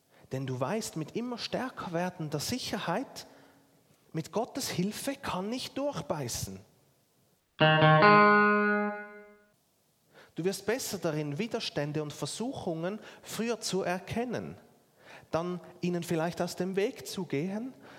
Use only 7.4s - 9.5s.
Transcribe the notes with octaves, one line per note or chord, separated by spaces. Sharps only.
D#3
D#3
G#3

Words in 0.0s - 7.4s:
Denn du weißt, mit immer stärker werdender Sicherheit, mit Gottes Hilfe kann ich durchbeißen.